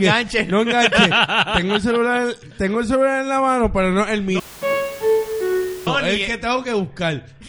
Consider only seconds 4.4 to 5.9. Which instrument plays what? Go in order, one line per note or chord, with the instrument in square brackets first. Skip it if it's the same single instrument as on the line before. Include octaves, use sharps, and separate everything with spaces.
[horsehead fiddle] C#5
A4
F#4